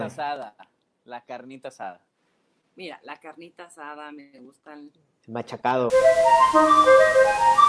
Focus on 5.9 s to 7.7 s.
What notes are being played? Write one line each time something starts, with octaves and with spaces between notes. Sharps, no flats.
C5
E5
A#5
C6
D#4
D6
C5
D#5
C5
G#5
A#5
D6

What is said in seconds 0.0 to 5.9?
asada. La carnita asada. Mira, la carnita asada me gustan. Machacado.